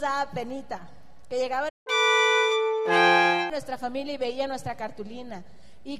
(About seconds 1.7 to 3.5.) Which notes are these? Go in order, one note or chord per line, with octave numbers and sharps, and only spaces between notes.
A4 B4 D6
F3 C5 G5 G#5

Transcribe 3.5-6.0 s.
nuestra familia y veía nuestra cartulina y